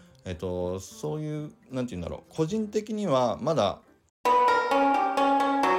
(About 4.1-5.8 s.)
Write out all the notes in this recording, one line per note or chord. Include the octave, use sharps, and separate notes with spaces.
B3
A#4
C#4
G4
C#4
C#4
F#3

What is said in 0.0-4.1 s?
えっとそういう何て言うんだろう。個人的にはまだ